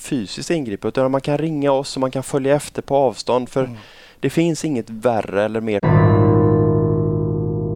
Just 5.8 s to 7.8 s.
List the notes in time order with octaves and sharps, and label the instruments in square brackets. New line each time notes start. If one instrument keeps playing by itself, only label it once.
[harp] D#1 G#1 A#2 B5 A6